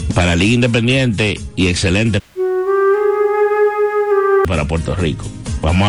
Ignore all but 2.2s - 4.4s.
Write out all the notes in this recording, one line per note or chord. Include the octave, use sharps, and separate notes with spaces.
F#4
G4
G#4
G4